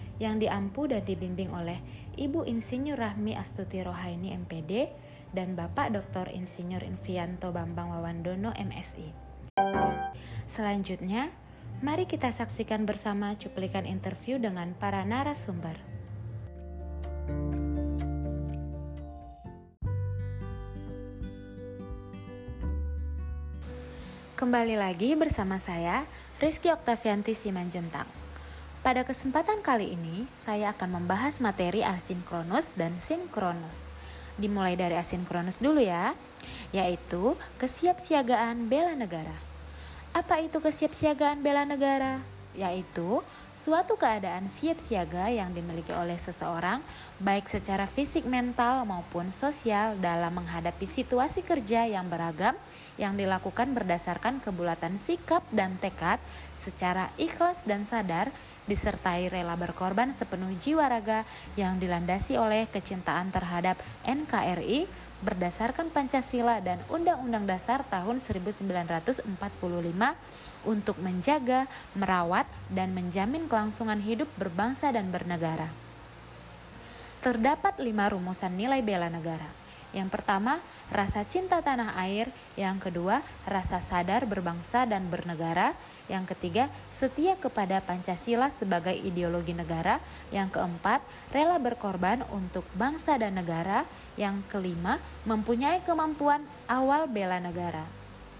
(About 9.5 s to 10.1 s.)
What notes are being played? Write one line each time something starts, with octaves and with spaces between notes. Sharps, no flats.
G3 G5
D2
G5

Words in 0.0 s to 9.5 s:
yang diampu dan dibimbing oleh Ibu Insinyur Rahmi Astuti Rohaini MPD dan Bapak Dr. Insinyur Invianto Bambang Wawandono MSI.